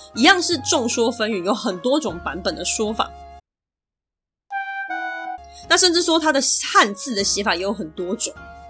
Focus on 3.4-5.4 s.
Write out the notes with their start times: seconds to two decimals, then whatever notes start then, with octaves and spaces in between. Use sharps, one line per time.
4.52 G5
4.90 E4 F#5